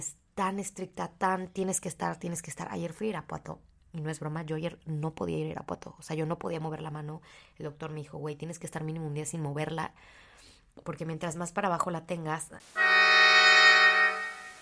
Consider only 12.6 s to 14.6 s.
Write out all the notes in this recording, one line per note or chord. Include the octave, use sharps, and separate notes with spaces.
G3 F#4 A4 D#5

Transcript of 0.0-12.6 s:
es tan estricta, tan tienes que estar, tienes que estar. Ayer fui a Irapuato y no es broma, yo ayer no podía ir a Irapuato, o sea, yo no podía mover la mano. El doctor me dijo, güey, tienes que estar mínimo un día sin moverla, porque mientras más para abajo la tengas,